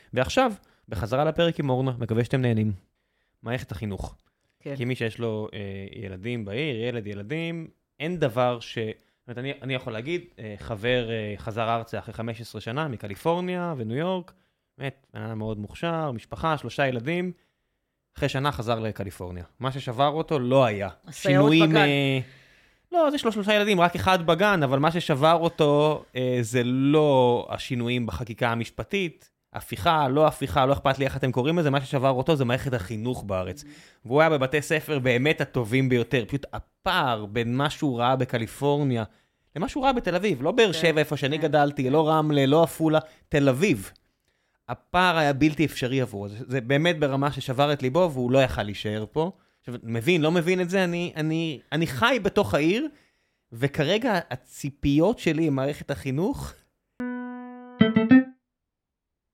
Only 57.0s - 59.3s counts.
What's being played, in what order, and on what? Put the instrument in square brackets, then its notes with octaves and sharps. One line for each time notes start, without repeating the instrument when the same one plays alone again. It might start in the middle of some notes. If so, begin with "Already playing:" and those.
Already playing: [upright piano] B3
[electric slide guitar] A3
A3
C4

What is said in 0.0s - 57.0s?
ועכשיו, בחזרה לפרק עם אורנה, מקווה שאתם נהנים. מערכת החינוך. כן. כי מי שיש לו אה, ילדים בעיר, ילד, ילדים, אין דבר ש... זאת אומרת, אני, אני יכול להגיד, אה, חבר אה, חזר ארצה אחרי 15 שנה מקליפורניה וניו יורק, באמת, בן אדם מאוד מוכשר, משפחה, שלושה ילדים, אחרי שנה חזר לקליפורניה. מה ששבר אותו לא היה. בגן. אה, לא, אז יש לו שלושה ילדים, רק אחד בגן, אבל מה ששבר אותו אה, זה לא השינויים בחקיקה המשפטית, הפיכה, לא הפיכה, לא אכפת לי איך אתם קוראים לזה, מה ששבר אותו זה מערכת החינוך בארץ. והוא היה בבתי ספר באמת הטובים ביותר, פשוט הפער בין מה שהוא ראה בקליפורניה למה שהוא ראה בתל אביב, לא באר כן, שבע, איפה שאני כן, גדלתי, לא רמלה, לא עפולה, תל אביב. הפער היה בלתי אפשרי עבורו, זה, זה באמת ברמה ששבר את ליבו והוא לא יכל להישאר פה. עכשיו, מבין, לא מבין את זה, אני, אני, אני חי בתוך העיר, וכרגע הציפיות שלי עם מערכת החינוך,